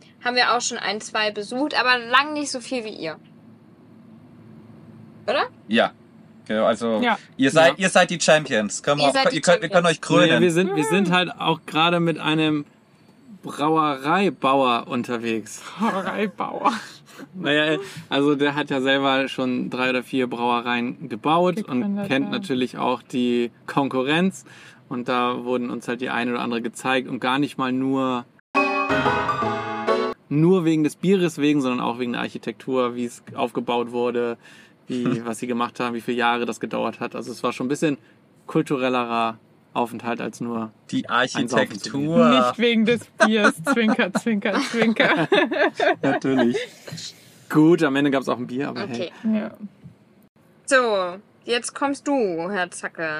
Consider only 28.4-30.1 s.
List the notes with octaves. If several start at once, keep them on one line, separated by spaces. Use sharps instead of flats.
C#4 G4 D5 C#6 D#7
E2 C#3 C4 D#5 F#6
F1 A2 G#4 B4 A#5 D#6
D6
A2 G#4
A3 B3 F#4 A4 C#5